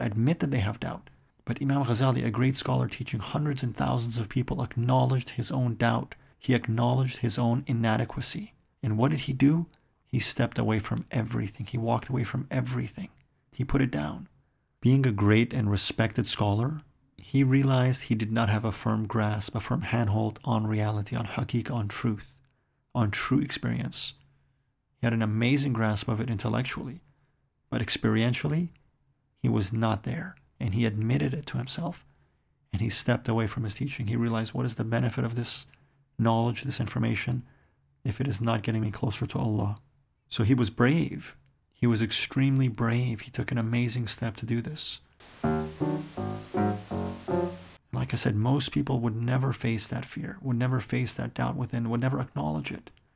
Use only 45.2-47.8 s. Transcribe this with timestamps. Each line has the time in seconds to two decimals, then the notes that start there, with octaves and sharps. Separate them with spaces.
45.44 D#2
45.80 D#3 F#3 D4
46.17 G#1
46.54 G#2 F#3
46.91 F#1
47.28 F#2 F3